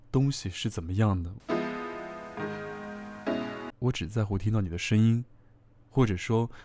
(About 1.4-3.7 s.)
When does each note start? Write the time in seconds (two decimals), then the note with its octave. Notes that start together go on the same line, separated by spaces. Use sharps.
1.49 F3 G#3 B3 E4
2.37 G#2 D#3 G#3
3.26 B2 G#3 C#4 E4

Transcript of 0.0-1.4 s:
东西是怎么样的？